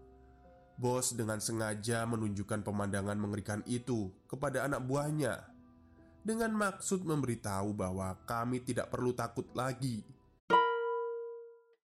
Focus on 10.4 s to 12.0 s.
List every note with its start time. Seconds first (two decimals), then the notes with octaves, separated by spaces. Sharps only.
10.50 A#4 B5